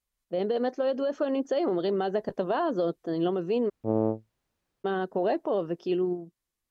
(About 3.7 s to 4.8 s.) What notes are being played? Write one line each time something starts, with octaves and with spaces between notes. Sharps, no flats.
A2